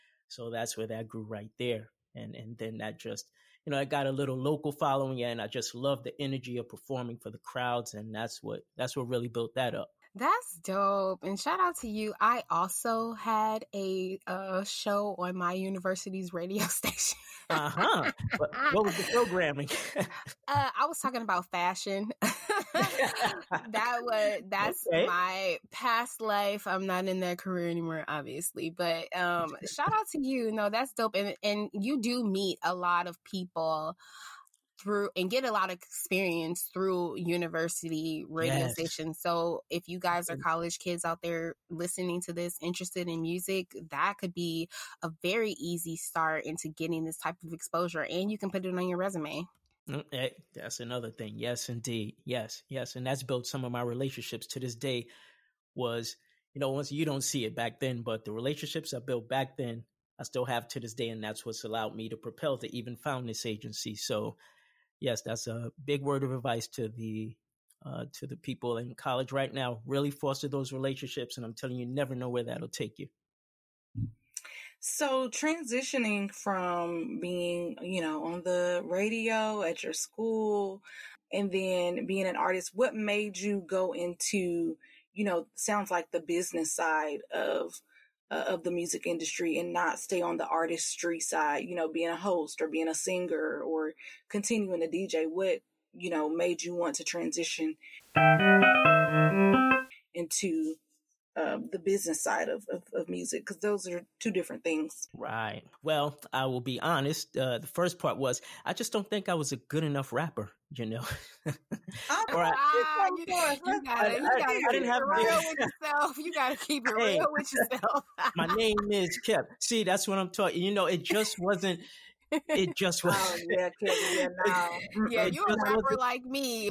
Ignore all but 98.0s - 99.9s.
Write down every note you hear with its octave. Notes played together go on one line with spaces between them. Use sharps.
D#3 E5 G5
G3 D#5 F#5
C4 D#5 F#5
D#5
D#3 C5 E5
D#3
G3
C4
C5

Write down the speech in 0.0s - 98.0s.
So that's where that grew right there. And, and then that just, you know, I got a little local following and I just love the energy of performing for the crowds. And that's what, that's what really built that up. That's dope. And shout out to you. I also had a, a show on my university's radio station. uh huh. What, what, was the programming? uh, I was talking about fashion. that was that's okay. my past life. I'm not in that career anymore, obviously. But um, shout out to you. No, that's dope. And and you do meet a lot of people through and get a lot of experience through university radio yes. stations. So if you guys are college kids out there listening to this, interested in music, that could be a very easy start into getting this type of exposure and you can put it on your resume. Mm, that's another thing. Yes, indeed. Yes, yes. And that's built some of my relationships to this day was, you know, once you don't see it back then, but the relationships I built back then, I still have to this day. And that's what's allowed me to propel to even found this agency. So yes, that's a big word of advice to the uh, to the people in college right now. Really foster those relationships, and I'm telling you, never know where that'll take you. So transitioning from being, you know, on the radio at your school and then being an artist, what made you go into, you know, sounds like the business side of uh, of the music industry and not stay on the artistry side, you know, being a host or being a singer or continuing to DJ? What, you know, made you want to transition